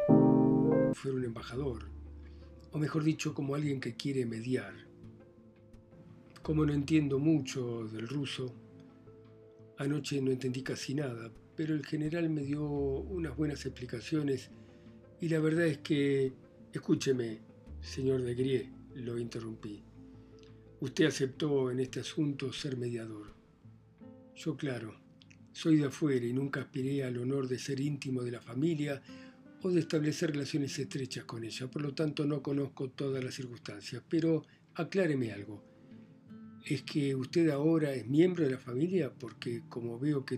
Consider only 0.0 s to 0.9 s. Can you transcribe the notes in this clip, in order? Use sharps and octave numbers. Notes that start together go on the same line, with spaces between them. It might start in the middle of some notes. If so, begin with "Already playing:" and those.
Already playing: D5
C3 D#3 A3 C4 D#4
A#4
C5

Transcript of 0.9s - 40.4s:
fuera un embajador, o mejor dicho, como alguien que quiere mediar. Como no entiendo mucho del ruso, anoche no entendí casi nada, pero el general me dio unas buenas explicaciones y la verdad es que, escúcheme, señor de Grie, lo interrumpí. Usted aceptó en este asunto ser mediador. Yo, claro, soy de afuera y nunca aspiré al honor de ser íntimo de la familia o de establecer relaciones estrechas con ella, por lo tanto no conozco todas las circunstancias, pero acláreme algo es que usted ahora es miembro de la familia porque como veo que